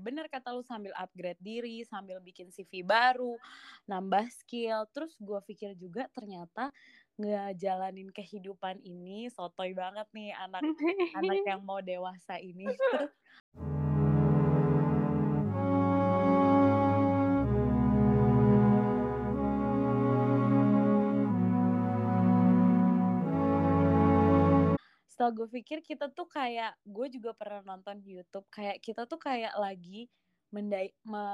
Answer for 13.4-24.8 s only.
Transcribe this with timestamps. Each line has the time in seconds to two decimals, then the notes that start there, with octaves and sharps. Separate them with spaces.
13.57 E2 D3 G#3
15.51 G#2 F#3 C#4
17.46 C#2 B2 G#3 B3
19.40 B2 G#3 C#4
21.34 A2 F#3 B3
23.28 F#2 E3 A3 C#4